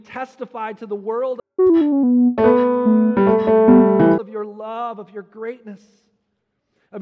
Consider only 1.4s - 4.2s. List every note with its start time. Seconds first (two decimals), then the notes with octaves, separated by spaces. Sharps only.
1.58 F#4
1.70 E4
1.81 D4
1.92 C#4
2.03 B3
2.38 A3
2.44 B3
2.85 A3
3.17 G3
3.27 A3
3.47 A3
3.68 G3 B3
4.00 E3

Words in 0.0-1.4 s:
testify to the world